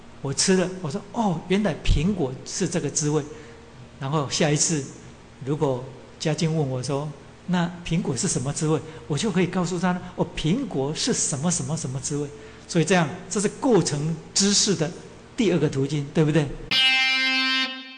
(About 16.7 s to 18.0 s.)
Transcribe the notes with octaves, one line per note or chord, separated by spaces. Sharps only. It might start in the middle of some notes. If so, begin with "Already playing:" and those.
C4